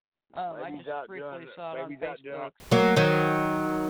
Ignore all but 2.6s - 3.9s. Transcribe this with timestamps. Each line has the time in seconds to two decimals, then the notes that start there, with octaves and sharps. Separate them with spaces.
2.71 F#3 A#3
2.96 D#3 F#3